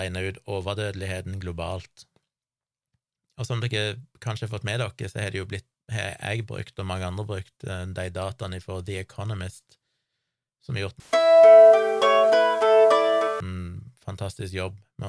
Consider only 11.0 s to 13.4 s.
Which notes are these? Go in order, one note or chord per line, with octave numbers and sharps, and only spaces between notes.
E4 E5
A3
G4
A3 C#5
E4 B4
A3 A4
E4 D5
A3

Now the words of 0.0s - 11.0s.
regne ut overdødeligheten globalt. Og som dere kanskje har fått med dere, så har det jo blitt, har jeg brukt, og mange andre brukt, eh, de dataene for The Economist, som har gjort